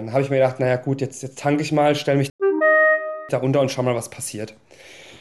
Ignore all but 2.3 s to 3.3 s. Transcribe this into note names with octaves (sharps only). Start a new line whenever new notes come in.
G4
D#4
D#5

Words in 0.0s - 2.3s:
Und dann habe ich mir gedacht, naja gut, jetzt, jetzt tanke ich mal, stelle mich